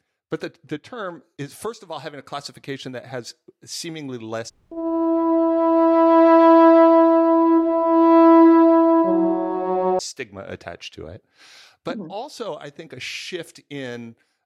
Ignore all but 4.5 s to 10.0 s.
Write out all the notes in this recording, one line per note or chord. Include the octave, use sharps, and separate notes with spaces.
E4
E4
F#3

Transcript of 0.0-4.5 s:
but the the term is first of all having a classification that has seemingly less